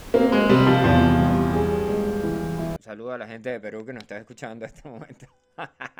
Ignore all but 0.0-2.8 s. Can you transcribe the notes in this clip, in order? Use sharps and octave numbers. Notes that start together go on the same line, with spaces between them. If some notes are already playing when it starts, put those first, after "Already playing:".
A#3 C4
G#3
C3 G3
F3
E2 F3
G3
G#4
G#3
E3
E4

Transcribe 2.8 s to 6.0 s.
Saludo a la gente de Perú que nos está escuchando en este momento.